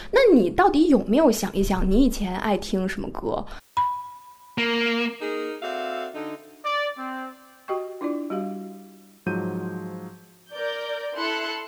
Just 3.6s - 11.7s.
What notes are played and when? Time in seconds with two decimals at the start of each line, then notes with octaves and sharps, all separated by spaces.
3.77 B5
4.58 A#3
5.21 D#4 G#4 A#4
5.63 C4 F#4 A4 D5 E5 F5
6.15 D3 D#4
6.64 D5
6.98 C4
7.68 F#4 G4 D#5 G5 C#6
8.01 D4 E4 F4 D5
8.30 G3 F#4 G4 F5
9.26 G#2 F3 F#3 G6 D#7
10.51 A#4 D5 G6
11.15 E4 A4 C6 F#6 C#7